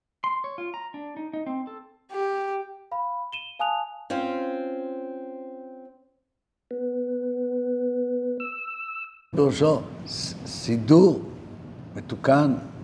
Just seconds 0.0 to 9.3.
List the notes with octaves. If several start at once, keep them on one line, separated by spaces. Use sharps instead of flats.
C6
C#5
F4
A#5
D4
D#4
D#4
C4
A4
G4
F5 B5
D#7 E7 G7
F5 G#5 A5 D#6 F#6 F7
C4 C#4 F4 C5
B3
E6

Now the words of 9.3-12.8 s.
פירושו סידור מתוקן